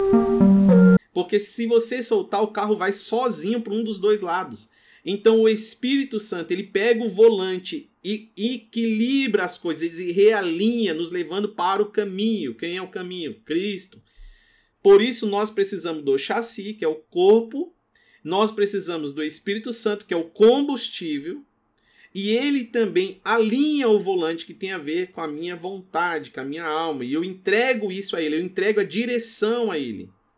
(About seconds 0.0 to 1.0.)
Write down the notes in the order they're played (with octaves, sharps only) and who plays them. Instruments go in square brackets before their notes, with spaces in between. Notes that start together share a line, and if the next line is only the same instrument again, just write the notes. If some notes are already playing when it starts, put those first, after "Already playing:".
Already playing: [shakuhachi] G4
[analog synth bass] A#3
G3
[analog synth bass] F#3 [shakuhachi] C5
[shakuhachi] A#4